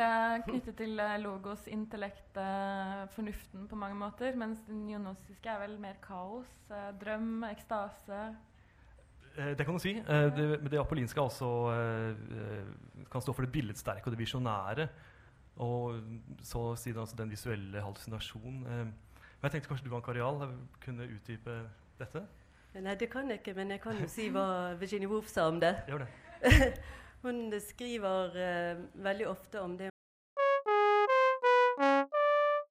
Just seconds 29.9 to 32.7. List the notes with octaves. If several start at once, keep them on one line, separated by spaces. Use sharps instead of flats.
C#5
G#4
C5
B4
C#4
D5